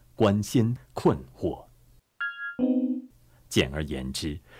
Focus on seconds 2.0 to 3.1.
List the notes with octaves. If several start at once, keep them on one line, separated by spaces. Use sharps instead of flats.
F6 G#6
B3 C4 D#4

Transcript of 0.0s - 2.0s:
关心、困惑。